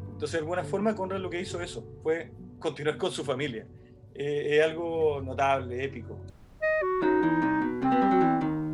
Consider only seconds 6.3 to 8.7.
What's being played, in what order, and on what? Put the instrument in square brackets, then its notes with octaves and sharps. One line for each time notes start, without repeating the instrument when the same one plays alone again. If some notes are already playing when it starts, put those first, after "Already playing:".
[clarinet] D#5
F#4
[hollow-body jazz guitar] F#2 F#3 [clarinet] D#4
[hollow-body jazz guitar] E2 E3
C2 C3
B2
[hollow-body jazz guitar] C2 C3 [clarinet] C4
[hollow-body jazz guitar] B2 B3
G2 G3
F#2 F#3
E2 E3
D#2 D#3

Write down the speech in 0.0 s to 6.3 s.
Entonces, de alguna forma, Conrad lo que hizo eso, fue continuar con su familia. Eh, es algo notable, épico.